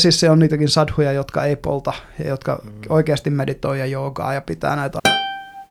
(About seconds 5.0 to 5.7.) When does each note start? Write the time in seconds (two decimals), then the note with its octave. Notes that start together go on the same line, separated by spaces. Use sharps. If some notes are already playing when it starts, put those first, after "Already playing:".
5.05 G5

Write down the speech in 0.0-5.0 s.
siis se on niitäkin sadhuja, jotka ei polta ja jotka mm. oikeasti meditoi ja joogaa ja pitää näitä